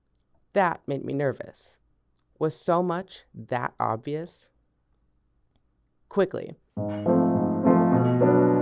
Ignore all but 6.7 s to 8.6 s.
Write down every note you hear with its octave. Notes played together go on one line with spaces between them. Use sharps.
G#2
F3 A3 C4
G#2
F3 A3 C4
B2
F#3 B3 D4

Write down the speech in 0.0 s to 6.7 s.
That made me nervous. Was so much that obvious? Quickly,